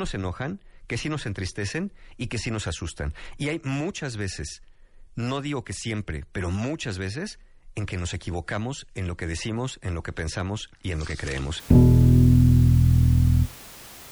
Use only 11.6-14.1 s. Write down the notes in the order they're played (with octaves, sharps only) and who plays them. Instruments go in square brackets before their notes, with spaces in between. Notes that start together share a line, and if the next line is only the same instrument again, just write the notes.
[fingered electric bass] E1 B2